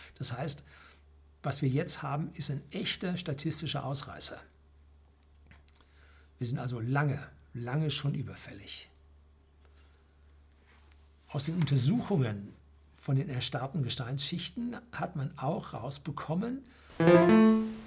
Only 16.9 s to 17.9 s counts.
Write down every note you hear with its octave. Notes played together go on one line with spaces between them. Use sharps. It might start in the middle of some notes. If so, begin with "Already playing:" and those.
E3
F3
E4
F4
A3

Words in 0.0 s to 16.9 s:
Das heißt, was wir jetzt haben, ist ein echter statistischer Ausreißer. Wir sind also lange, lange schon überfällig. Aus den Untersuchungen von den erstarrten Gesteinsschichten hat man auch rausbekommen,